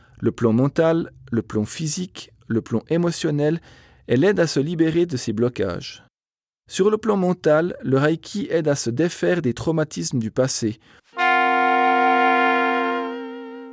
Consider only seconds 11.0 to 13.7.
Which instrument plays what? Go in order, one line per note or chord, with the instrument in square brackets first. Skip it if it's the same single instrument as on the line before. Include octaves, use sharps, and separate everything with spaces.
[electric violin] C4 A#4 [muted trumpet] F4 [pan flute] F#5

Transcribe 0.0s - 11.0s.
le plan mental, le plan physique, le plan émotionnel, et l'aide à se libérer de ses blocages. Sur le plan mental, le Reiki aide à se défaire des traumatismes du passé,